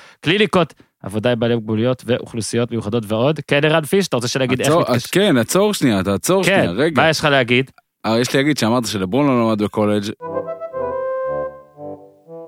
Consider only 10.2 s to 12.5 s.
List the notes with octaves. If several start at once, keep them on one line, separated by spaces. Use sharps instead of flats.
G2 E3 B4
C5
E5
E5
E2 C3 E3 C5
B4
C5
D2 D3
G2 D3
E3